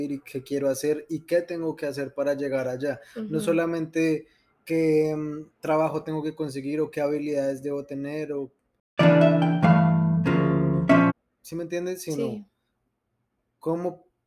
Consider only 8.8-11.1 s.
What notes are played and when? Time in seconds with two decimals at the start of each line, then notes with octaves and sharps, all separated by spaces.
8.99 C#3 E3 A#3 D4 D5
9.21 E5
9.42 G5
9.62 G2 E3 A3 F5
10.26 D2 C#3 F3 A#3
10.89 A#2 F3 C#4 E5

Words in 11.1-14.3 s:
¿sí me entiendes? Sino cómo